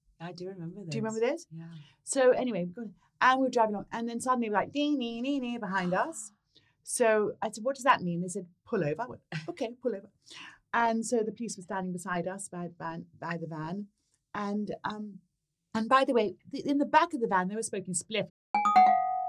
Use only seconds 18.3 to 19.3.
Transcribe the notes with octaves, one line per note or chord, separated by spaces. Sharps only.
G#5
D#6
F#5
F5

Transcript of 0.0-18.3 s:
I do remember this. Do you remember this? Yeah. So anyway, and we were driving along, and then suddenly we're like ding ding ding ding behind us. So I said, "What does that mean?" They said, "Pull over." I went, "Okay, pull over." And so the police were standing beside us by by, by the van, and um, and by the way, the, in the back of the van they were smoking spliff